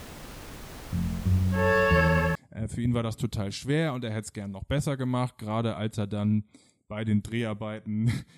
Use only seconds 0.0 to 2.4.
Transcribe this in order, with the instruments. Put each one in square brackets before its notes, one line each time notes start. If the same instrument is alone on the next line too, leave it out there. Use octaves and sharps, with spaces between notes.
[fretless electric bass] F1
F#2
[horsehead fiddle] A4 C#5
[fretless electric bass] E2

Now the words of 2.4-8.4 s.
Äh, für ihn war das total schwer und er hätte es gern noch besser gemacht, gerade als er dann bei den Dreharbeiten